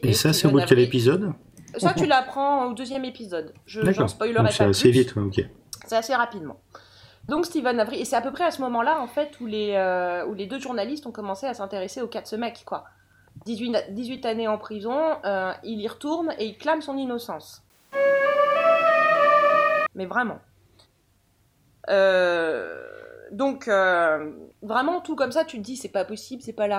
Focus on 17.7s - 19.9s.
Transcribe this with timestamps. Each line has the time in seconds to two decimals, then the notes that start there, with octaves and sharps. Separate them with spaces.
17.94 C#5
18.25 D5
18.56 E5
18.87 D#5
19.17 D5
19.49 D#5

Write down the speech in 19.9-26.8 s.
Mais vraiment. Euh, donc, euh, vraiment, tout comme ça, tu te dis, c'est pas possible, c'est pas la